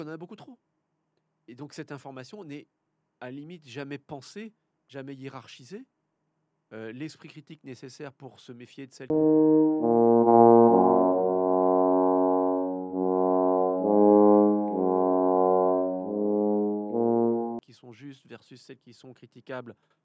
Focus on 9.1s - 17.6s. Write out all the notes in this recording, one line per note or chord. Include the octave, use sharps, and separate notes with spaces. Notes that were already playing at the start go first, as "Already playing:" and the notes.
Already playing: D#3
A#2
A#2
F#2
F#2
F#2
G#2
F#2
G#2
A#2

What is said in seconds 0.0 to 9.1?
en a beaucoup trop. Et donc cette information n'est à limite jamais pensée, jamais hiérarchisée. Euh, l'esprit critique nécessaire pour se méfier de celles